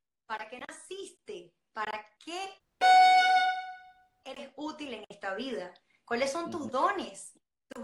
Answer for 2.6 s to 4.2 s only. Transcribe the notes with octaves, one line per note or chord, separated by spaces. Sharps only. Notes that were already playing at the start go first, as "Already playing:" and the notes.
F#5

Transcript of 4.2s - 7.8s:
eres útil en esta vida? ¿Cuáles son tus dones? tus